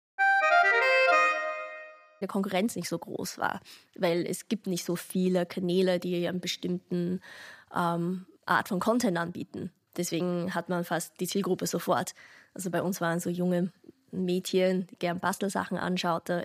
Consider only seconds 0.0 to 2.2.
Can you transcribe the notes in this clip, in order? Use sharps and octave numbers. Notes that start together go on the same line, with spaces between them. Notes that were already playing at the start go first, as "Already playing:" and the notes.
G5
D#5
F5
G4
A#4
C5
F5
D#5